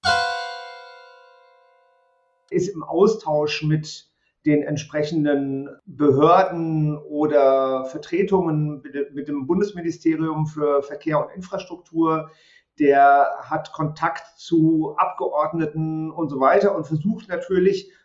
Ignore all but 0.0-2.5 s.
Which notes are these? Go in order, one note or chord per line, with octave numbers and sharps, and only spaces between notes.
B4 C5 F5 F#5 C#6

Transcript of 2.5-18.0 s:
ist im Austausch mit den entsprechenden Behörden oder Vertretungen mit dem Bundesministerium für Verkehr und Infrastruktur. Der hat Kontakt zu Abgeordneten und so weiter und versucht natürlich